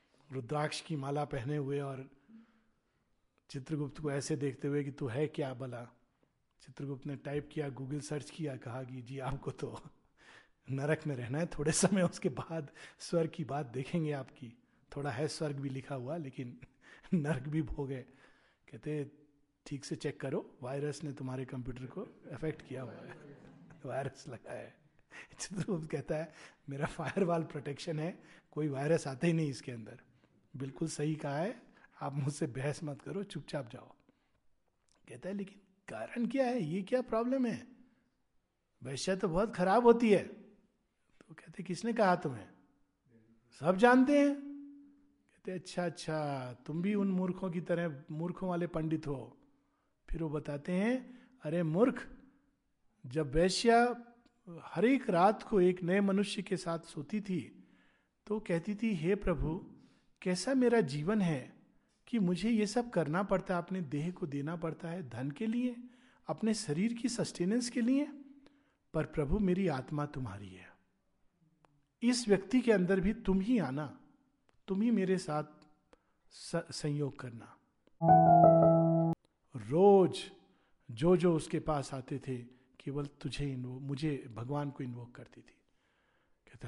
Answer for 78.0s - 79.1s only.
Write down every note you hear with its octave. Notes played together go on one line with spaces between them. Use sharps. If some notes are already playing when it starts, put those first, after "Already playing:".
Already playing: E3
F#5
F5
E5
E5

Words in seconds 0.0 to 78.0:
रुद्राक्ष की माला पहने हुए और चित्रगुप्त को ऐसे देखते हुए कि तू है क्या भला चित्रगुप्त ने टाइप किया, गूगल सर्च किया, कहा कि जी आपको तो नरक में रहना है, थोड़े समय उसके बाद स्वर्ग की बात देखेंगे आपकी। थोड़ा है स्वर्ग भी लिखा हुआ, लेकिन नरक भी भोग है। कहते ठीक से चेक करो वायरस ने तुम्हारे कंप्यूटर को अफेक्ट किया हुआ है। वायरस लगा है। चित्रगुप्त कहता है, मेरा फायरवॉल प्रोटेक्शन है, कोई वायरस आता ही नहीं इसके अंदर। बिल्कुल सही कहा है, आप मुझसे बहस मत करो, चुपचाप जाओ। कहता है, लेकिन कारण क्या है? ये क्या प्रॉब्लम है? वैश्य तो बहुत खराब होती है। तो कहते, किसने कहा तुम्हें? सब जानते हैं। कहते अच्छा अच्छा तुम भी उन मूर्खों की तरह, मूर्खों वाले पंडित हो। फिर वो बताते हैं, अरे मूर्ख, जब वैश्या हर एक रात को एक नए मनुष्य के साथ सोती थी तो कहती थी, हे प्रभु, कैसा मेरा जीवन है? कि मुझे ये सब करना पड़ता है, अपने देह को देना पड़ता है, धन के लिए, अपने शरीर की सस्टेनेंस के लिए, पर प्रभु मेरी आत्मा तुम्हारी है। इस व्यक्ति के अंदर भी तुम ही आना, तुम ही मेरे साथ संयोग करना।